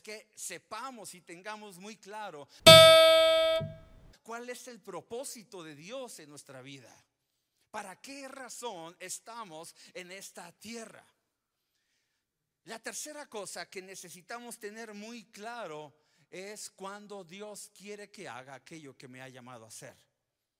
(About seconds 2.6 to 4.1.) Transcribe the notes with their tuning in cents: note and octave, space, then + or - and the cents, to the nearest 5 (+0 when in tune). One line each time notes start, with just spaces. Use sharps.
E4 -35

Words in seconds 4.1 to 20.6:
cuál es el propósito de Dios en nuestra vida. ¿Para qué razón estamos en esta tierra? La tercera cosa que necesitamos tener muy claro es cuando Dios quiere que haga aquello que me ha llamado a hacer.